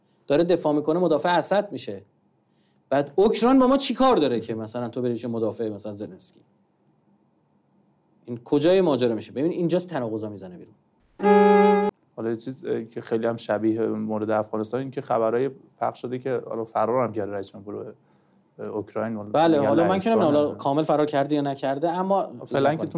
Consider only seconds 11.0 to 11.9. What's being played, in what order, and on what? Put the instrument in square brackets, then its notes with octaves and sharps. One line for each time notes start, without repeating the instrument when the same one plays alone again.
[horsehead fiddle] G3 G#4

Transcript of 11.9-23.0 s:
حالا چیز که خیلی هم شبیه مورد افغانستان این که خبرهای پخش شده که حالا فرار هم کرده رئیس جمهور اوکراین بله حالا من که حالا کامل فرار کرده یا نکرده اما فعلا که تو